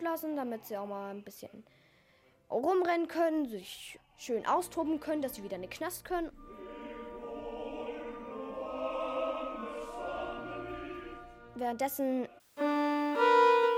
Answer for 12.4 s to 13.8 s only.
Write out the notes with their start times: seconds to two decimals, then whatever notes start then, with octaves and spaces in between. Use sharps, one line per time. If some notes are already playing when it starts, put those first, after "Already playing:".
12.59 D4
13.17 A#4 B4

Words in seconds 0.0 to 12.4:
lassen, damit sie auch mal ein bisschen rumrennen können, sich schön austoben können, dass sie wieder in den Knast können. Währenddessen